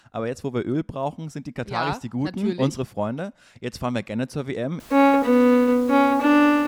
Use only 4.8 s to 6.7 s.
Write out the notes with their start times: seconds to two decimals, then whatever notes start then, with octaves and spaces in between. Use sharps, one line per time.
4.91 C#4
5.24 B3
5.89 C#4
6.21 D4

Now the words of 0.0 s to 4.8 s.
Aber jetzt, wo wir Öl brauchen, sind die Kataris ja, die Guten, natürlich. unsere Freunde. Jetzt fahren wir gerne zur WM.